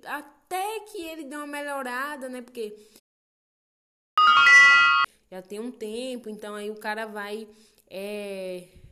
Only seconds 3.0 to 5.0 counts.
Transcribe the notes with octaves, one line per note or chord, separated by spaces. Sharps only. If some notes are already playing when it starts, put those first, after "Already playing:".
D#6
F6
C#6
B6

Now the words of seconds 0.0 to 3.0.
até que ele deu uma melhorada, né? Porque